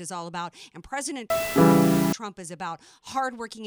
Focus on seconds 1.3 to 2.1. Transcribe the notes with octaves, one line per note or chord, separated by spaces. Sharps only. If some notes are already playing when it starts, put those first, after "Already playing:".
Already playing: E5
C#3 E3 G3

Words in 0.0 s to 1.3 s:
is all about. And President